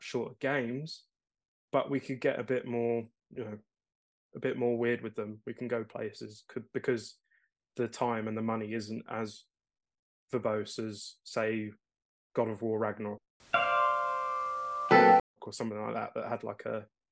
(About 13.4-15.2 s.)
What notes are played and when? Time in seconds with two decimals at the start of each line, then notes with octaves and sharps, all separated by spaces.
13.54 C5 D5 F5
14.91 F#3 A#3 C4 A4 B4 G5